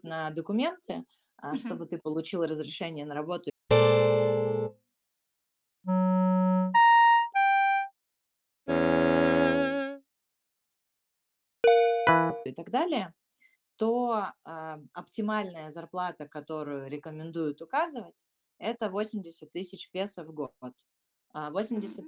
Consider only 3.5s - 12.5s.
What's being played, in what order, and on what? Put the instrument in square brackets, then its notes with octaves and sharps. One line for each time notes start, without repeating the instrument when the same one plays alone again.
[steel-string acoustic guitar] A#2 G#3 A4 C5 D5
[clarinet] F#3
A#5
G5
[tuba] E2 [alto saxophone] C#4
[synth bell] A#4 F5
[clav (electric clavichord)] E3 B4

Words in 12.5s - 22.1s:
и так далее, то э, оптимальная зарплата, которую рекомендуют указывать, это 80 тысяч песо в год. 80